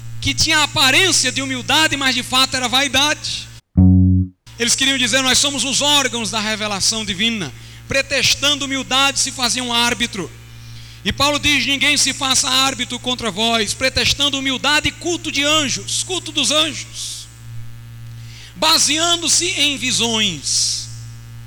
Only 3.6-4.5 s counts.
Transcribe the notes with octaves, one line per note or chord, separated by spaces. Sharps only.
F#2